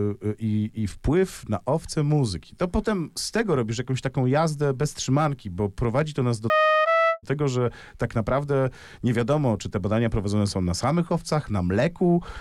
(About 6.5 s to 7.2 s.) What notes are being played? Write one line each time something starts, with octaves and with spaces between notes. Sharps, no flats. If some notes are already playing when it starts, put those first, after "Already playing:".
Already playing: D#5
E5